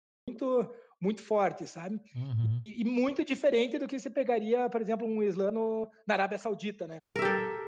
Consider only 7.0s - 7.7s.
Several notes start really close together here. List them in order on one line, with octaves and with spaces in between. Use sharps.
A#4 E5 G4 A4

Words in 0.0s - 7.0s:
muito, muito forte, sabe? Uhum. E, e, muito diferente do que você pegaria, por exemplo, um islã na Arábia Saudita, né?